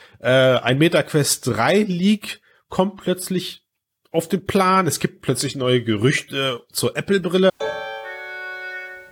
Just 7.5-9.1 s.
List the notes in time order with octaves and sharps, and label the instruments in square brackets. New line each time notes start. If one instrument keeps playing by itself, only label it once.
[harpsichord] A4 [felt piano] C#5 D5 [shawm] G5
[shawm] F#4